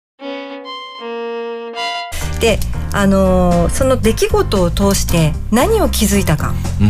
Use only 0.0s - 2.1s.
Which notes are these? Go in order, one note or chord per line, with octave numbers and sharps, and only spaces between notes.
B3 C#4
C6
A#3
F5 B5